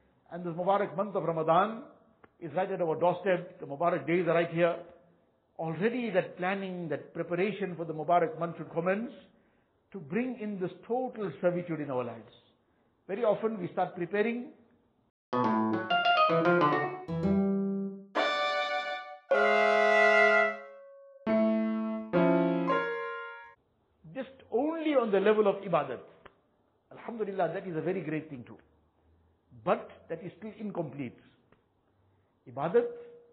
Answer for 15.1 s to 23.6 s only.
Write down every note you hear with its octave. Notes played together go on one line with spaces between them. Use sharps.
B2
A2
F#3
F5
F5
D#5
E3
F3
D3
F#4
E3
G3
D5 F#5
G#3 C#5 E5 F5
A3 E4 C#7
F3 C#4 E4
A#4 C#5 C6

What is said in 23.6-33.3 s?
just only on the level of ibadat. Alhamdulillah, that is a very great thing too. But that is still incomplete. Ibadat,